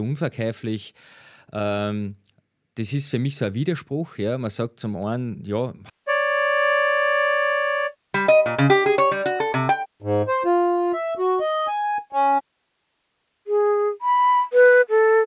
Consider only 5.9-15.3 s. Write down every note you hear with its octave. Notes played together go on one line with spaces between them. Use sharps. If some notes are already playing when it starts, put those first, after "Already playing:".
C#5 D5
G3
D#5
A#2
C#3
G4
G#4
C#5
G3
F#4
A4
C3
G5
G#2
C5
F4
E5
F#4
D#5
G#5
C#4
G#4
B5
B4
A4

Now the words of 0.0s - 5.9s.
unverkäuflich. Ähm, das ist für mich so ein Widerspruch. Ja. Man sagt zum einen, ja,